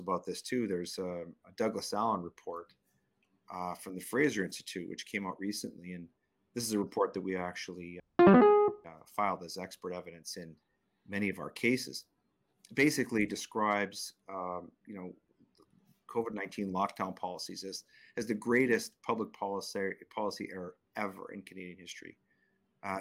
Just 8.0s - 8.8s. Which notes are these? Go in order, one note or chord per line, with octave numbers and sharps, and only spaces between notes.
F4
G3
B3
G#4